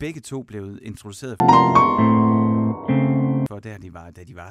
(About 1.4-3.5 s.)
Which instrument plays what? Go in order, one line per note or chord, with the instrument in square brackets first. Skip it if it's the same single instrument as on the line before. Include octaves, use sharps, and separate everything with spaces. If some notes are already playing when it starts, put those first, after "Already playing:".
Already playing: [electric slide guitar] C3 F3 A3 C#4 F4 [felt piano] F#5 A5
[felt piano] A#5
C6
C#6
[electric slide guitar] A2 A3 C4
C#3 A3 C4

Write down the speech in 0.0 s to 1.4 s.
begge to blevet introduceret